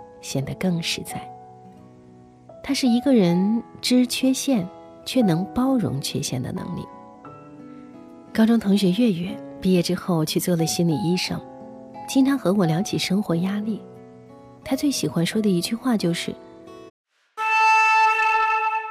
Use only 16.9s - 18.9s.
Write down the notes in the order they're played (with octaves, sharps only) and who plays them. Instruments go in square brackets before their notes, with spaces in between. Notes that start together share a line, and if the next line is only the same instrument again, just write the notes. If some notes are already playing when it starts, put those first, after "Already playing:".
[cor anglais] A4 [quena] A5